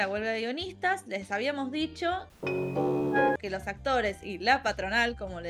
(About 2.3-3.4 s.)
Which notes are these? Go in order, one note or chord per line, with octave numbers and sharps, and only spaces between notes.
F#1 F#2 D#7
D2 B4 D5 G5
C#4 A#4 C5 G#5